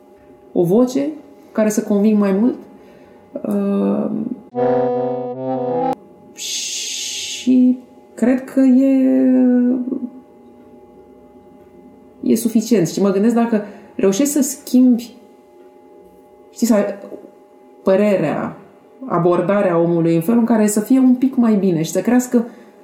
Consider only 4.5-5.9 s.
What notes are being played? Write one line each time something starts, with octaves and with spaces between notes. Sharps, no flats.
C3 B3
C3
C3
C4
B3
E3
C4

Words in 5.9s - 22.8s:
și cred că e e suficient. Și mă gândesc dacă reușești să schimbi știi, să, părerea, abordarea omului în felul în care să fie un pic mai bine și să crească